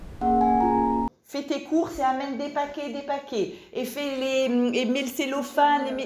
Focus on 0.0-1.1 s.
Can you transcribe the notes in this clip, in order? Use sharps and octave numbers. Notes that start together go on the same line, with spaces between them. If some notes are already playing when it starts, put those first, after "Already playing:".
A#3 C#4 G#4 F#5
G#5
A#3 C#4 F4 G#4 A#5